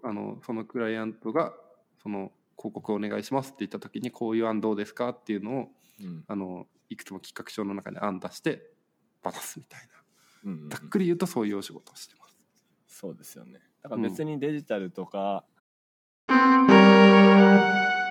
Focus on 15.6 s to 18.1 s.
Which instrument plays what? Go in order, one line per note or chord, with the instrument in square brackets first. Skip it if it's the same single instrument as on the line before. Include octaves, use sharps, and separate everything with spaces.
[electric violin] B3 C4
[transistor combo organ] G3 [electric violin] A#4 C#5
[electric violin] F#5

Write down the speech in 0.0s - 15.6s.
あのそのクライアントがその広告お願いしますって言った時にこういう案どうですかっていうのをう、うん。あのいくつも企画書の中で案出して渡すみたいな。うんうんざっくり言うとそういうお仕事をしてます。そうですよね。だから別にデジタルとか、